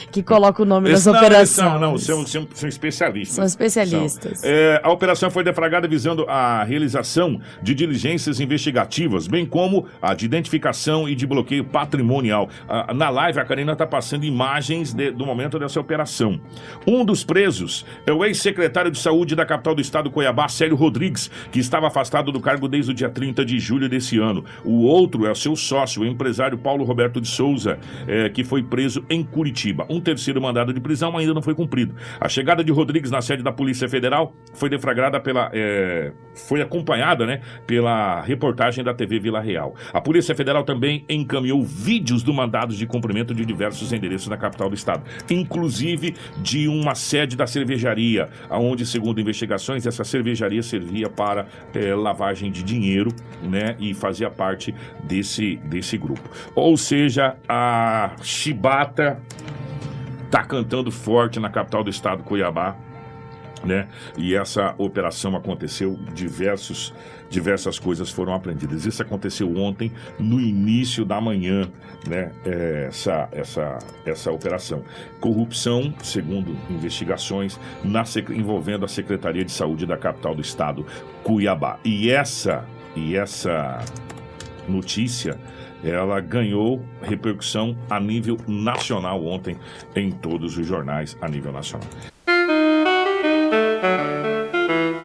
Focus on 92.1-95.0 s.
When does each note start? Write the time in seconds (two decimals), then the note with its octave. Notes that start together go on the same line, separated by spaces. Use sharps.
92.28 F4
92.49 D#4
92.85 F#4
93.06 G4
93.23 D#4
93.52 A3
93.83 F#3
93.98 D3
94.24 A3
94.54 F4
94.68 E3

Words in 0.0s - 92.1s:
que coloca o nome Esse- das não, operações. São, não, são, são, são especialistas. São especialistas. São. É, a operação foi deflagrada visando a realização de diligências investigativas, bem como a de identificação e de bloqueio patrimonial. Ah, na live, a Karina está passando imagens de- do momento dessa operação. Um dos presos é o ex-secretário de saúde da capital do estado, Cuiabá, Célio Rodrigues, que estava afastado do cargo desde o dia 30 de julho desse ano. O outro é o seu sócio, o empresário Paulo Roberto de Souza, eh, que foi preso em Curitiba. Um terceiro mandado de prisão ainda não foi cumprido. A chegada de Rodrigues na sede da Polícia Federal foi deflagrada pela. eh, foi acompanhada, né, pela reportagem da TV Vila Real. A Polícia Federal também encaminhou vídeos do mandados de cumprimento de diversos endereços na capital do estado, inclusive de uma sede da cervejaria, onde, segundo investigações, essa cervejaria servia para eh, lavagem de dinheiro, né, e fazia parte desse, desse grupo. Ou seja, a chibata tá cantando forte na capital do estado, Cuiabá. Né? E essa operação aconteceu, diversos, diversas coisas foram aprendidas. Isso aconteceu ontem, no início da manhã, né? É, essa, essa, essa operação. Corrupção, segundo investigações, na, envolvendo a Secretaria de Saúde da capital do estado, Cuiabá. E essa, e essa notícia ela ganhou repercussão a nível nacional ontem em todos os jornais a nível nacional.